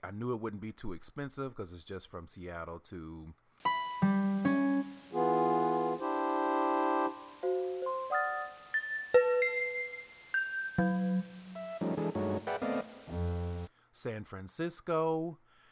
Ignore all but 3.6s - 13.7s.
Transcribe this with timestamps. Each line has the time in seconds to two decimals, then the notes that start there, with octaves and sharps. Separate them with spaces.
3.65 B5
4.02 G3
4.45 C#4
5.13 E3 B3 F4 G#4
6.00 D4 E4 G4 C5
7.43 F#4 C5 F5
7.82 C5 C6
8.10 D5 F#5 D#6 F6 A6
8.74 A6
9.14 B4
9.42 C7
10.34 G6
10.78 F#3
11.55 E5
11.81 F3 G3 A3 C#4 D#4
11.97 E3 G#3 D4 G#4 A4
12.15 G2 G#3 A3 D#4 F#4 C#5
12.47 G#4 B4 D5 E5 F#5 G5
12.62 A3 B3 C4 D5 D#5 F5
13.07 F2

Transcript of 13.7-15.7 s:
San Francisco.